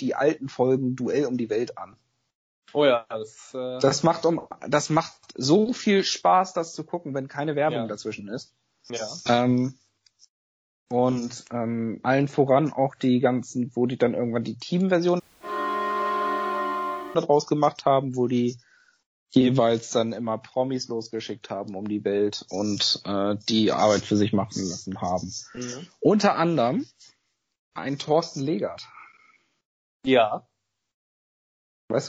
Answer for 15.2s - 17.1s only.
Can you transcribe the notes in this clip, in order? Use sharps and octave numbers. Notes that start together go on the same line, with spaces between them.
G#3 D4 F4 F#4 D#5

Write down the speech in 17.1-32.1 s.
daraus gemacht haben, wo die jeweils dann immer Promis losgeschickt haben um die Welt und äh, die Arbeit für sich machen lassen haben. Mhm. Unter anderem ein Thorsten Legert. Ja. Weißt